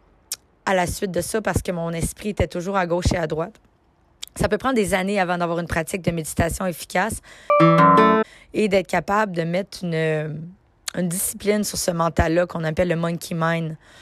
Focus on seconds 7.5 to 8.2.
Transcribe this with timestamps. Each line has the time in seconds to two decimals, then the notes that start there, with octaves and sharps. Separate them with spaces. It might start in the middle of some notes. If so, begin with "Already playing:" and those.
Already playing: D5
7.60 E3
7.78 F#2
7.97 A3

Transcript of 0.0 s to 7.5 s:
à la suite de ça parce que mon esprit était toujours à gauche et à droite. Ça peut prendre des années avant d'avoir une pratique de méditation efficace